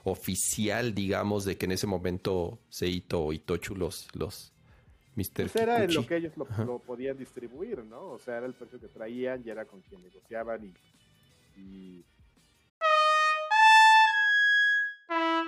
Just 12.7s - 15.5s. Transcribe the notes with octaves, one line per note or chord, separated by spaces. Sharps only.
D#5
A5
G#6
E4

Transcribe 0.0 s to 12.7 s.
oficial, digamos, de que en ese momento Seito o Itochu los, los Mr. Pues era en lo que ellos lo, lo, podían distribuir, ¿no? O sea, era el precio que traían y era con quien negociaban y, y,